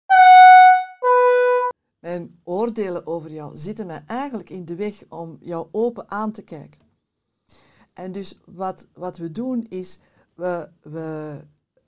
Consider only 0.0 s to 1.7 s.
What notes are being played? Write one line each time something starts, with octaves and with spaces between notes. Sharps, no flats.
F#5
B4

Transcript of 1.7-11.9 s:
mijn oordelen over jou, zitten mij eigenlijk in de weg om jou open aan te kijken. En dus wat, wat we doen is, we, we,